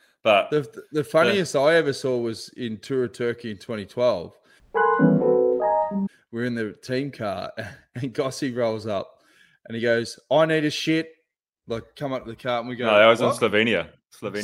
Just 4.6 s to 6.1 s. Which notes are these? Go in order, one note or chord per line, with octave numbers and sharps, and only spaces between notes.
A4 A#4 G#5 B5 C6 F#6
D#3 E3 G3 B3 C#4
C4 F#4 A4 B4
D#5 G#5 A#5
G3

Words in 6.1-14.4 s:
We're in the team car, and Gossi rolls up, and he goes, "I need a shit." Like, come up to the car, and we go, no, that was in "What?" Slovenia. Slovenia.